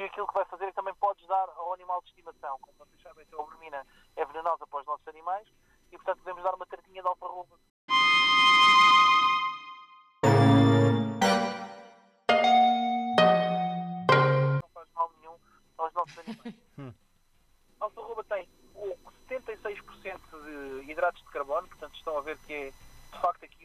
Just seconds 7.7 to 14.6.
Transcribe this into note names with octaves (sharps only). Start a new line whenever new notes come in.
C6 D#6
A2 C#3 A#3 A6
G3 A#3 B4 G5 F#6 A#6
A#3 D#5 F5
F#5
F3 D#5
C#3 A#4 C5